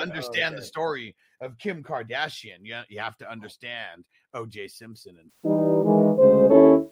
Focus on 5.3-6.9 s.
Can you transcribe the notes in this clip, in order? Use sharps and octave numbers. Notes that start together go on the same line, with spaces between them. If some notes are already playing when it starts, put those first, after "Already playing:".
E3 G3 D#4
D#3 E3 G#3
D2 C#3 G#3 C5
D#2 C#4 E4 A4 C#5